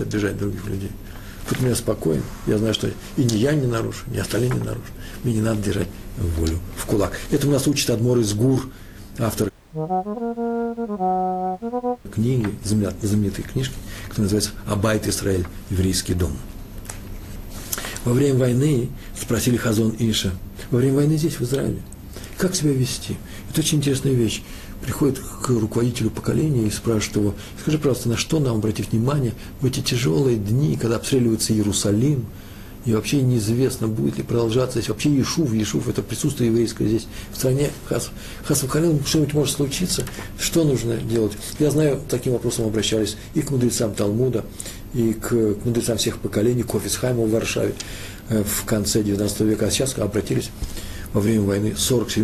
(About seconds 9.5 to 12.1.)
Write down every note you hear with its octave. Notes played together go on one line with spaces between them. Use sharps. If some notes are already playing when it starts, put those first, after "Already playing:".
D#3
F#3
G#3
B3
A#3
A#3
A#3
G#3
F#3
A#3
B3
B3